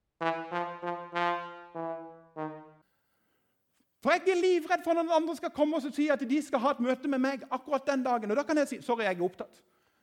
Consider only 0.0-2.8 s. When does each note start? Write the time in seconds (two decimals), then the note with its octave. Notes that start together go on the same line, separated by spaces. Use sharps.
0.21 E3
0.52 F3
0.83 F3
1.14 F3
1.75 E3
2.37 D#3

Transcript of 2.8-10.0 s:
For jeg er livredd for når andre skal komme og si at de skal ha et møte med meg akkurat den dagen. Og da kan jeg si sorry, jeg er opptatt.